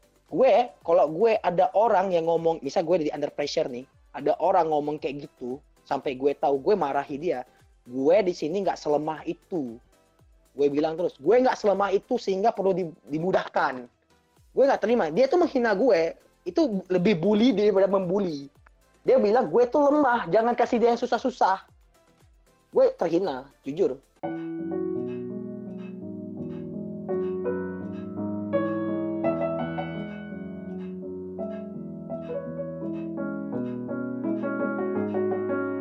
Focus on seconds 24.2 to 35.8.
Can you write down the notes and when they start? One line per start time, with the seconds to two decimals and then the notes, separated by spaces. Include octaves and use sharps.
24.23 E3 F#5
24.59 F#2
24.71 F#4
24.95 B2
25.30 G#3
25.66 F#3
26.01 G#2
26.37 E2 F#4
26.73 G#3
27.09 F#2 F#4
27.44 F#2 B4
27.80 G#2
28.17 G#2
28.53 E3 C#5
28.88 G#3
29.24 E2 E5
29.41 E5
29.59 E2 F#5
29.78 F#5
29.95 G#3
30.30 F#2
30.66 F#3
31.02 F#2
31.38 G#3 E5
31.74 E2
32.10 E2 E5
32.29 B4
32.34 C#5
32.46 E2
32.57 C#5
32.81 G#3 E4
33.17 G#3 C#4
33.52 B2 B3
33.88 B2 C#4
34.24 G#3 E4
34.43 C#4
34.59 G#3 C#4
34.78 F#4
34.95 G#2 G#4
35.14 F#4
35.31 G#3 F#4
35.49 C#4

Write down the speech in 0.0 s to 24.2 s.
Gue kalau gue ada orang yang ngomong misal gue di under pressure nih ada orang ngomong kayak gitu sampai gue tahu gue marahi dia gue di sini nggak selemah itu. Gue bilang terus gue nggak selemah itu sehingga perlu di- dimudahkan. Gue nggak terima. Dia tuh menghina gue itu lebih bully daripada membuli. Dia bilang gue tuh lemah jangan kasih dia yang susah-susah. Gue terhina jujur.